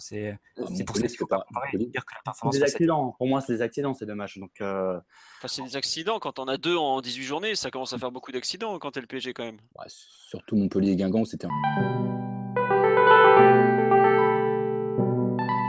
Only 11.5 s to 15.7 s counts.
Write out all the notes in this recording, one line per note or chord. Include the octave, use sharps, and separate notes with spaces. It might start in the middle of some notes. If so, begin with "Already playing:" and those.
Already playing: D3 A3 A5 B5
G5
B2 G3
B4
G4
A4
B4
B4
A4
G4
B2 A3 G4
A4
G4
A4
B5
B2 G3
A5
B5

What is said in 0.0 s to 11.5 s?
C'est, Ah, c'est pour ça qu'il faut pas comparer. Dire que la C'est performance des accidents. Pour moi, c'est des accidents, ces deux matchs. Donc, euh, enfin, c'est des accidents quand on a deux en 18 journées ça commence à faire beaucoup d'accidents quand t'es le PSG quand même Ouais, surtout Montpellier et Guingamp, c'était en